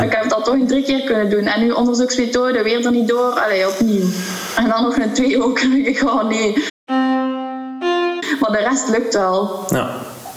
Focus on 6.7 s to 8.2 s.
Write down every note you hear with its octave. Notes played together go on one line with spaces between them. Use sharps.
C4
F4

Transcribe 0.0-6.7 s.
Ik heb dat toch in drie keer kunnen doen. En nu onderzoeksmethode, weer er niet door. Allee, opnieuw. En dan nog een 2 ook. Ik gewoon nee.